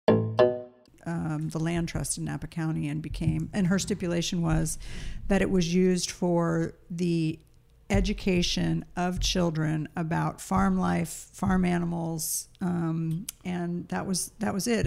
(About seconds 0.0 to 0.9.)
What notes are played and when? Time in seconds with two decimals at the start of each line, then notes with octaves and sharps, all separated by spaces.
0.08 A1
0.39 B2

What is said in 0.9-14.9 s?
um, the Land Trust in Napa County and became, and her stipulation was that it was used for the education of children about farm life, farm animals, um, and that was that was it.